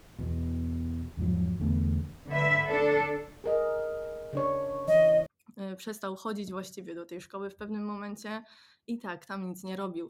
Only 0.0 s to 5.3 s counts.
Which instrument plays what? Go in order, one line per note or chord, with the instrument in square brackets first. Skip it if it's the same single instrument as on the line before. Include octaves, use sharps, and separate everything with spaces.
[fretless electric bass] E2 B2
E2 G#2 F3 F#3
E2 D3 A3 B3
[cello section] D3 B4 E5
D4 A4
[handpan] G#4 A#4 D#5
C#3 D4 C#5
[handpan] E3 [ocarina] D#5